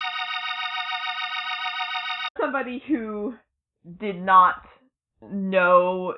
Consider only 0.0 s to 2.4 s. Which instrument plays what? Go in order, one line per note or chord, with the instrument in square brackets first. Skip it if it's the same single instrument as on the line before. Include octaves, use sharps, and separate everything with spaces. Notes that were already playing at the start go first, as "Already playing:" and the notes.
[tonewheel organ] F#5 A#5 D#6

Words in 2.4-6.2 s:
somebody who did not know